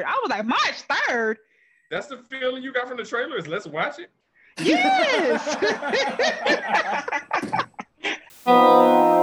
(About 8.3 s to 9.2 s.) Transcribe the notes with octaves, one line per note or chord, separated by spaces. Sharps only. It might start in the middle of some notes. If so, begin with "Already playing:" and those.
F3 B3 C4 D#4